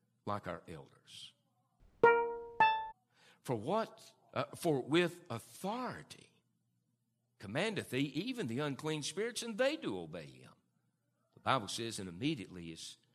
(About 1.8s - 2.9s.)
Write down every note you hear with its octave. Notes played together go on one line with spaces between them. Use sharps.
A#4
A5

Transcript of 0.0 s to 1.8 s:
like our elders.